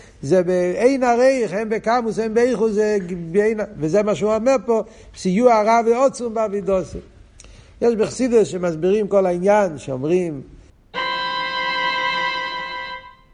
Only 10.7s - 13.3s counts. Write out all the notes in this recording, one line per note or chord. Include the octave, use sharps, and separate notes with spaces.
C5 B5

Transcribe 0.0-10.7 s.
זה באין הרייך, הם בקמוס, הם באין, וזה מה שהוא אומר פה, סיוע הרע ועוצום באבידוסי. יש בחסידס שמסבירים כל העניין, שאומרים